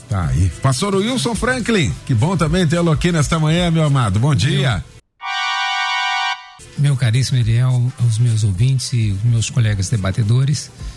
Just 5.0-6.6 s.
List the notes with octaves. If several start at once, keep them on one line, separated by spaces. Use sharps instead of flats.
F#5 G5 A#5 B5 C#6 D6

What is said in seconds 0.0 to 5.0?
Tá aí. Pastor Wilson Franklin, que bom também tê-lo aqui nesta manhã, meu amado. Bom dia.